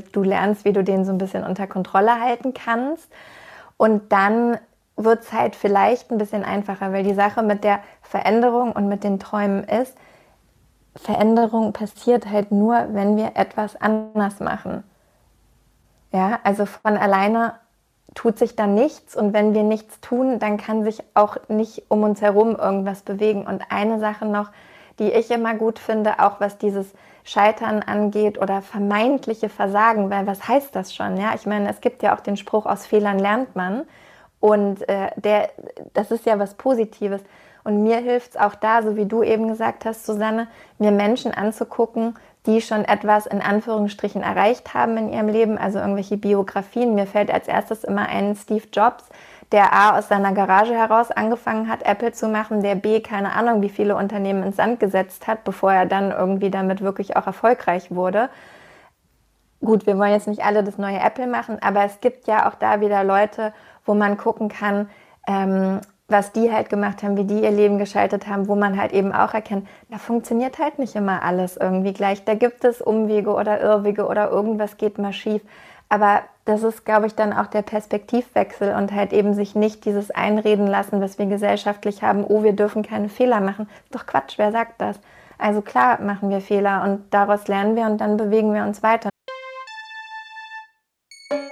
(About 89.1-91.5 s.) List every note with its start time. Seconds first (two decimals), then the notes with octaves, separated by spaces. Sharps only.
89.28 C5
89.67 A5
91.11 C#7
91.31 C#4 D5